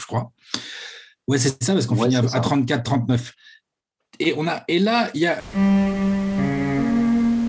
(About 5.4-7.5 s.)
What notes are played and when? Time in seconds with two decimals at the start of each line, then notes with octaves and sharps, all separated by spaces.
5.54 G3
5.96 G3
6.38 C#3
6.78 A#3